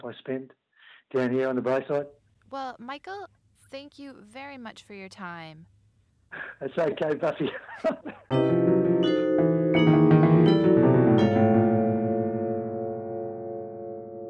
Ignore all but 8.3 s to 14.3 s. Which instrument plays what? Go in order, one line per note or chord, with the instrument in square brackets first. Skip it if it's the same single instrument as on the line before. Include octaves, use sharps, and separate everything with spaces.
[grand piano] C3 [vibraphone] C#4 E4 G4 B4 D#5
[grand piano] F3
F#3
F3
[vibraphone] D#4 F#4 A4 C5
[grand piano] E3
[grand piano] E3 [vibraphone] A#3 D#4 G#4
[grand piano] D#3
E3
D#3
E3
F3
[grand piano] G3 [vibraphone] E4 A4 D5
[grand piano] F#3
B2
C3
B2
A2
[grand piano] G#2 [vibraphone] F4 A4 C#5 F5
[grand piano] A2
A#2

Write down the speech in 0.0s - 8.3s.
I spend down here on the Bayside. Well, Michael, thank you very much for your time. It's okay, Buffy.